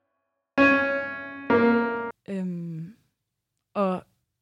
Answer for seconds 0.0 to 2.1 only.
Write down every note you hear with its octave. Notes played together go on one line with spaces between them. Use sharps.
C#4
A#3